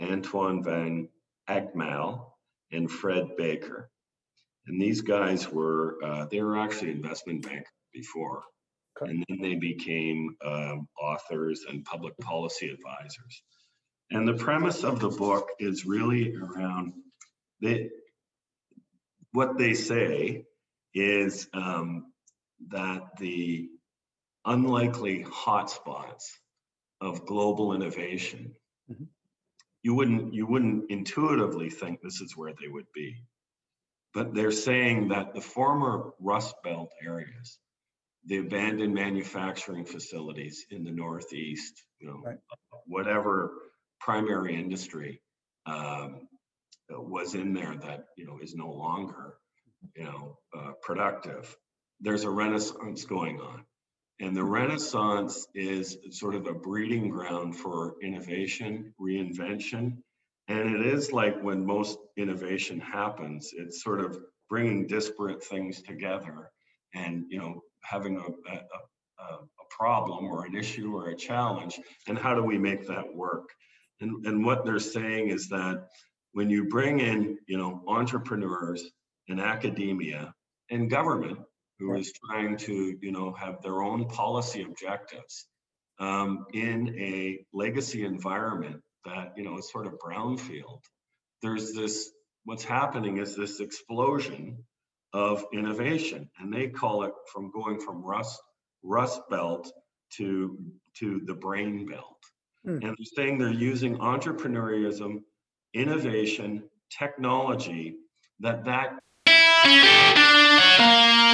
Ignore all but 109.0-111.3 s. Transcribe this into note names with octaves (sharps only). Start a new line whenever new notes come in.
E4
C#4
G4 A4
D4
C#5 F#5
A#3